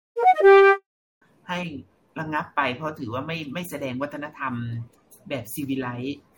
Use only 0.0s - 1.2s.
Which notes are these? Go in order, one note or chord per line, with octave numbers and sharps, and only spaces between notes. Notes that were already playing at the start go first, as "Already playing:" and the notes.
A#4
F#5
D#5
G4